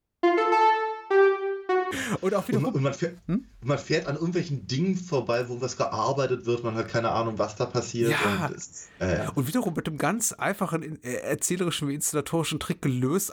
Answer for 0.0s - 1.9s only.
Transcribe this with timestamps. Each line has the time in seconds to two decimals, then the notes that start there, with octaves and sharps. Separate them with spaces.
0.23 F4
0.37 A4
0.52 A4
1.10 G4
1.69 F#4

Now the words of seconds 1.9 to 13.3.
und auch wieder. Und, und man, fährt, hm? man, fährt, an irgendwelchen Dingen vorbei, wo was gearbeitet wird. Man hat keine Ahnung, was da passiert. Ja. Und, ist, äh, und wiederum mit einem ganz einfachen äh, erzählerischen wie installatorischen Trick gelöst,